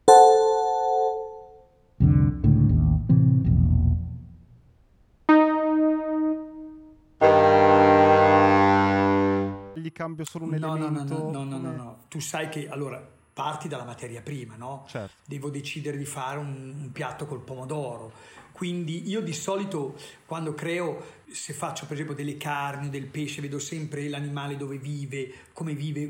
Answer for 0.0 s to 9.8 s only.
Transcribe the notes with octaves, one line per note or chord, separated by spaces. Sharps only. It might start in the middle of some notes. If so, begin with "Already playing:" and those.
A4 C5 F#5 A5
C2 F2 D3
C#2 A2 D3
A1 D#2
A2 C3 E3 C4
E1 A#1
D#4
G2 D#3